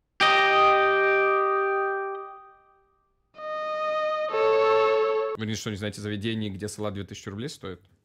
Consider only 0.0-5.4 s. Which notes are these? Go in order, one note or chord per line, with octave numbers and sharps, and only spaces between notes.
G4 D#5
D#5
A4 C#5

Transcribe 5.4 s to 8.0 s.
Вы что, не знаете заведений, где салат 2000 рублей стоит?